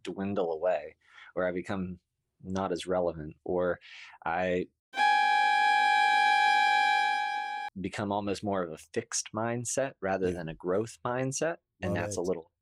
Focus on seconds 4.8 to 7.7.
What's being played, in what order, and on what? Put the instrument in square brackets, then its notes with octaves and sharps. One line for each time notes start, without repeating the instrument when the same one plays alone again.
[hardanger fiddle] G5 G#5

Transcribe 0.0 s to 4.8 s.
dwindle away or I become not as relevant or I